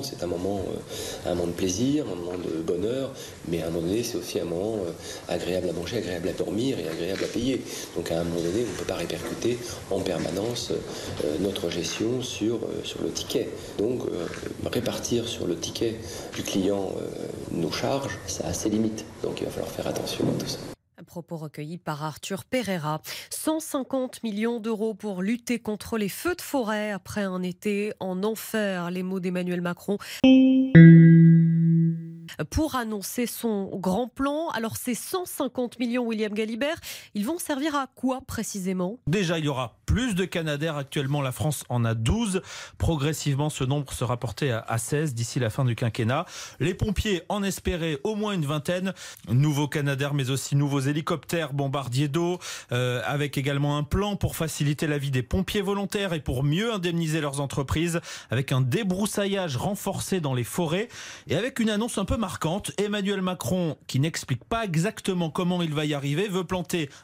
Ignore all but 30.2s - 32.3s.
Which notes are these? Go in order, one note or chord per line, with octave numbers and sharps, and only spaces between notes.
C4
E3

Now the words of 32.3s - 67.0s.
pour annoncer son grand plan. Alors ces 150 millions, William Galibert, ils vont servir à quoi précisément? Déjà, il y aura plus de Canadair. Actuellement, la France en a 12. Progressivement, ce nombre sera porté à- à 16 d'ici la fin du quinquennat. Les pompiers en espéraient au moins une vingtaine. Nouveaux Canadair, mais aussi nouveaux hélicoptères bombardiers d'eau, euh, avec également un plan pour faciliter la vie des pompiers volontaires et pour mieux indemniser leurs entreprises, avec un débroussaillage renforcé dans les forêts et avec une annonce un peu marquante. Emmanuel Macron, qui n'explique pas exactement comment il va y arriver, veut planter